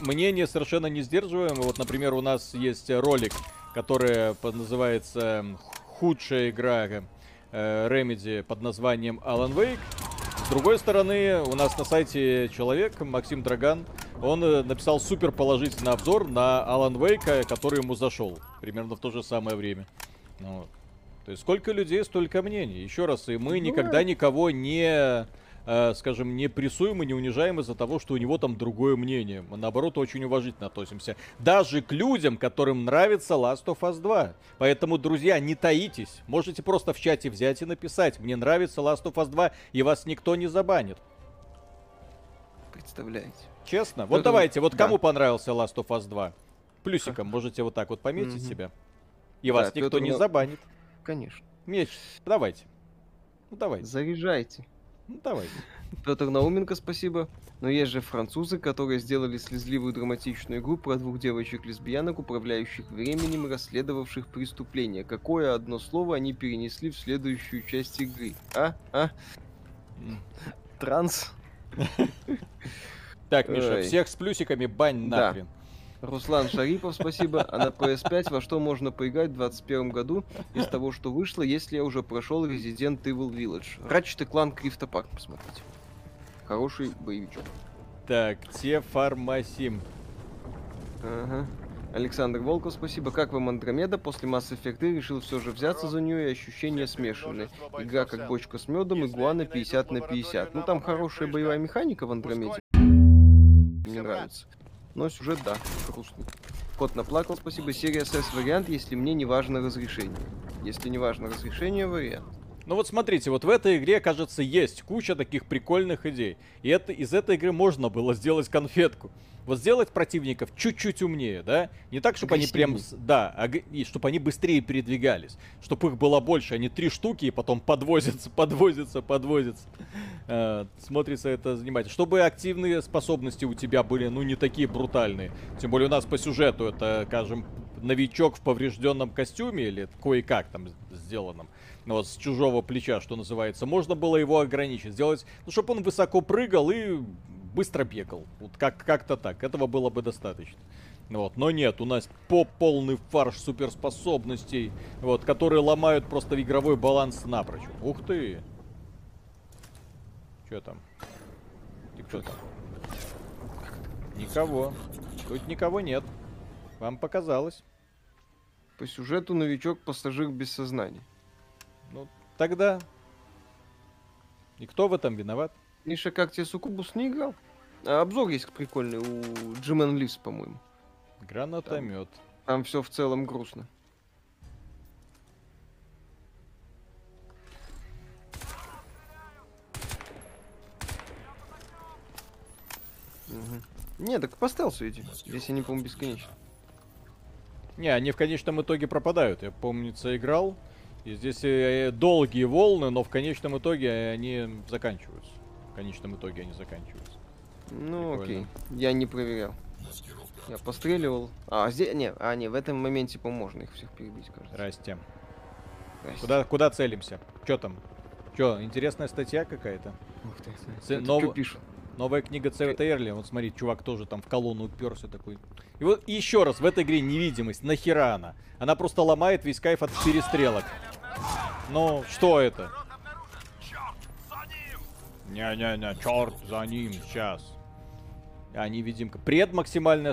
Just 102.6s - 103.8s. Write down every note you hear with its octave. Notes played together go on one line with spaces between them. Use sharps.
E2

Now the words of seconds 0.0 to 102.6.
мнение совершенно не сдерживаем. Вот, например, у нас есть ролик, который называется «Худшая игра э, Remedy под названием Alan Wake». С другой стороны, у нас на сайте человек, Максим Драган, он э, написал супер положительный обзор на Alan Wake, который ему зашел. Примерно в то же самое время. Вот. То есть сколько людей, столько мнений. Еще раз, и мы ну, никогда никого не э, скажем, не прессуем и не унижаем из-за того, что у него там другое мнение. Мы, наоборот, очень уважительно относимся. Даже к людям, которым нравится Last of Us 2. Поэтому, друзья, не таитесь. Можете просто в чате взять и написать. Мне нравится Last of Us 2, и вас никто не забанит. Представляете. Честно? Вот Это... давайте, вот да. кому понравился Last of Us 2? Плюсиком можете вот так вот пометить угу. себя. И да, вас никто Петр... не забанит. Конечно. Меч, давайте. Ну давайте. Заряжайте. Ну, давай. Петр Науменко, спасибо. Но есть же французы, которые сделали слезливую драматичную игру про двух девочек-лесбиянок, управляющих временем и расследовавших преступления. Какое одно слово они перенесли в следующую часть игры? А? А? Транс? Так, Миша, всех с плюсиками бань нахрен. Руслан Шарипов, спасибо. А на PS5 во что можно поиграть в 2021 году из того, что вышло, если я уже прошел Resident Evil Village? Ratchet клан Крифта Парк посмотрите. Хороший боевичок. Так, те фармасим. Ага. Александр Волков, спасибо. Как вам Андромеда? После Mass Effect решил все же взяться за нее, и ощущения смешанные. Игра как бочка с медом, игуана 50 на 50. Ну там хорошая боевая механика в Андромеде,